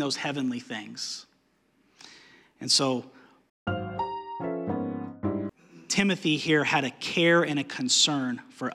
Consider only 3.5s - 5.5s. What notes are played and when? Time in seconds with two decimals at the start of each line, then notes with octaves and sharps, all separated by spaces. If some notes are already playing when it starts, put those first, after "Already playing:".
3.67 G#1 F#3 C5 F5 F6 F7
3.97 G4 A#5
4.40 F3 C#4 F4 A4 B4 E5
4.67 G#2 F3 A#3 B3 C#4
5.23 G#2 G3 D4 E4